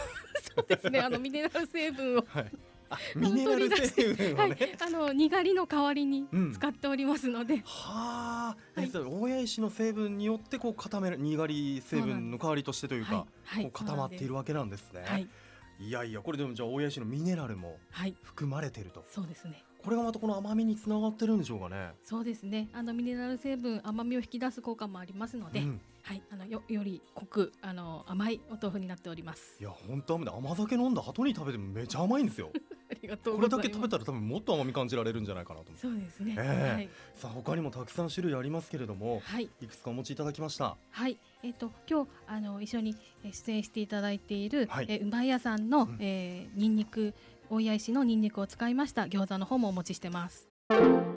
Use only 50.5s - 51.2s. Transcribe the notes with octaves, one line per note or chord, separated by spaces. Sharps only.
F3 A3 C4 G4 A#4